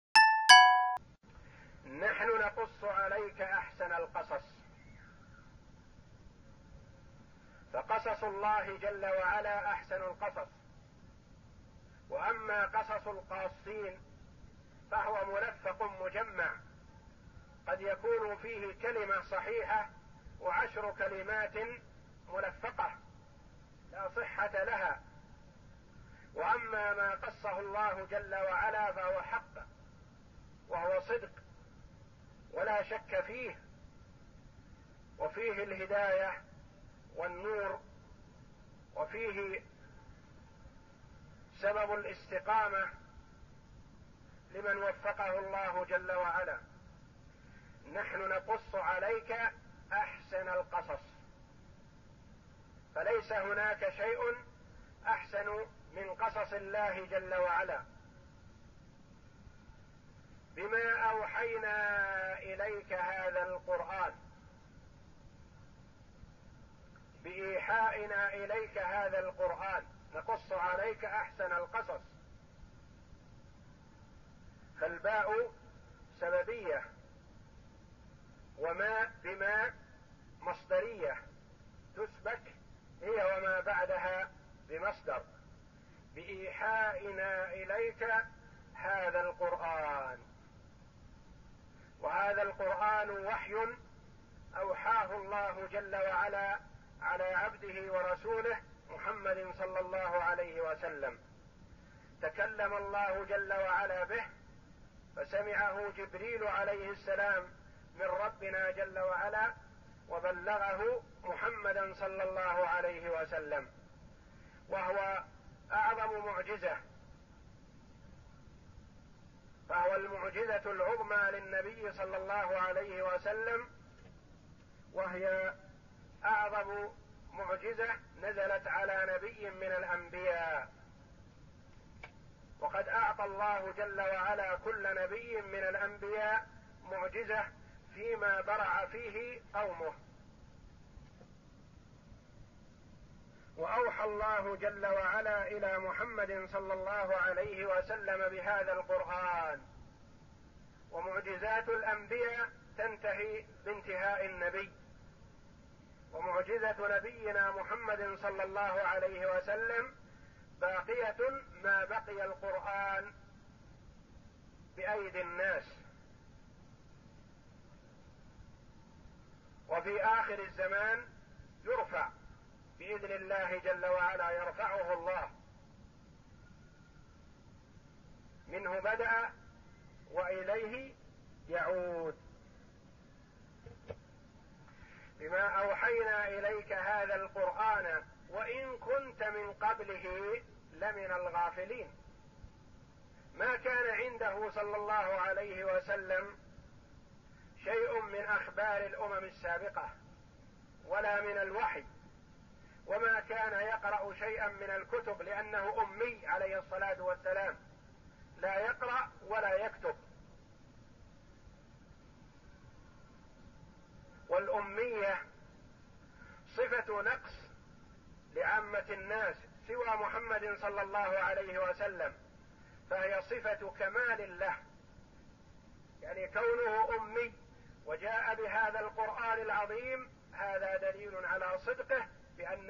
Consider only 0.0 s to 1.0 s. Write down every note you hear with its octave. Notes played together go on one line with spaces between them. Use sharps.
A5 A6
F#5 B5 G#6